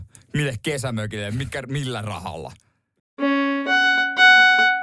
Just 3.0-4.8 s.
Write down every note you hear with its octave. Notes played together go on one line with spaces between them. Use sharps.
C#4
F#5
F#5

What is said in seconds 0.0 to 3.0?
Mille kesämökille? Mikä, millä rahalla?